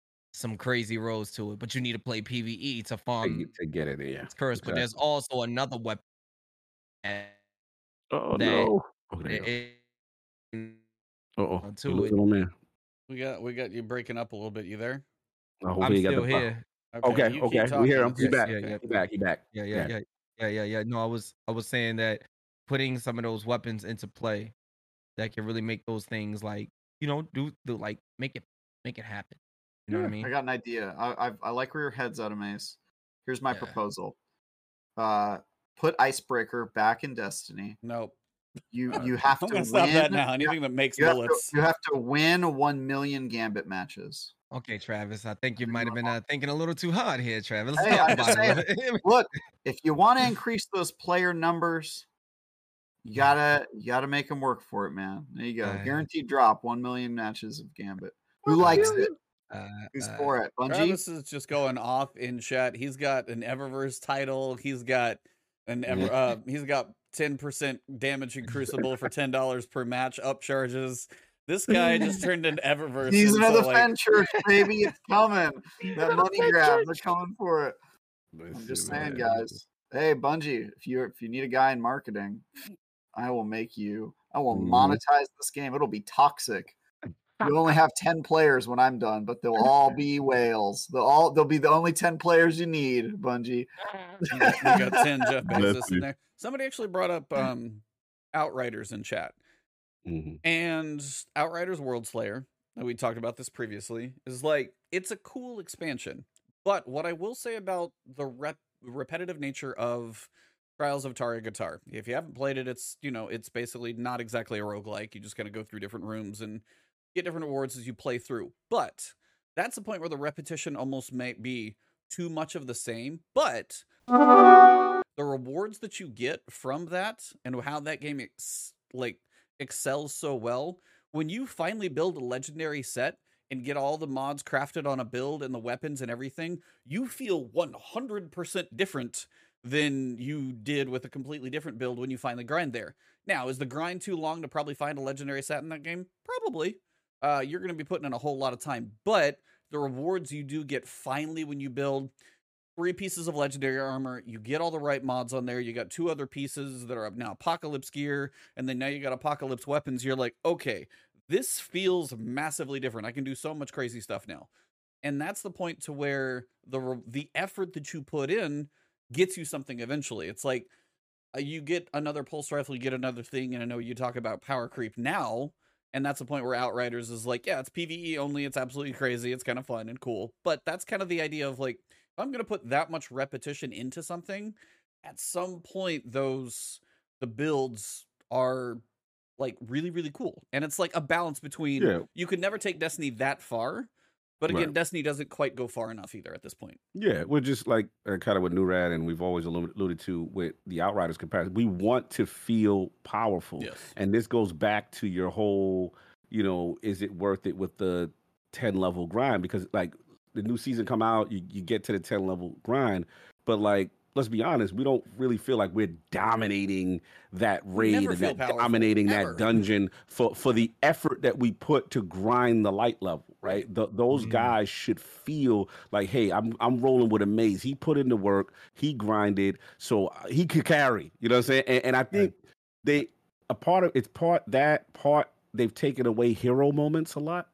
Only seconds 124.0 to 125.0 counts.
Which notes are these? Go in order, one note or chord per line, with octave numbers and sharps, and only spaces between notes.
B3
D4
B3
G4
F#4